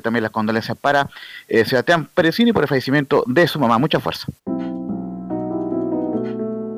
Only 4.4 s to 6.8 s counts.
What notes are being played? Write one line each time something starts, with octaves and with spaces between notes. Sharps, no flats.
B1 C4 E4
B1
B2 D#4 F#4
E4 G4
B2 C4 E4
B3 D#4
B2 A3
A3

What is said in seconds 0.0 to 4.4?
también las condolencias para eh, Sebastián Perecini por el fallecimiento de su mamá. Mucha fuerza.